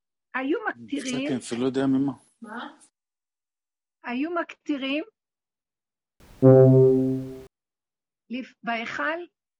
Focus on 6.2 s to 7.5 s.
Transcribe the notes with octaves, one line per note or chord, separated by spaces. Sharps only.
C3